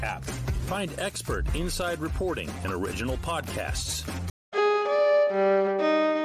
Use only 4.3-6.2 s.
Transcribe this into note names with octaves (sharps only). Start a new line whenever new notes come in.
G#4
D5
G3
D#4